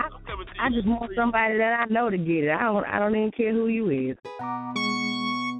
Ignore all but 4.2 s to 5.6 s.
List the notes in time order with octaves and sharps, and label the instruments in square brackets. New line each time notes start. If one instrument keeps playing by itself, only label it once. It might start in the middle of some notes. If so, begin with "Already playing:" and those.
[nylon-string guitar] G#4 B4
[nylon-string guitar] B2 B3 [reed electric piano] F#5 A#5 D6
[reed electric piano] G#3 [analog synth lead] C#6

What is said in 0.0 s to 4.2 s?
I just want somebody that I know to get it. I don't I don't even care who you is.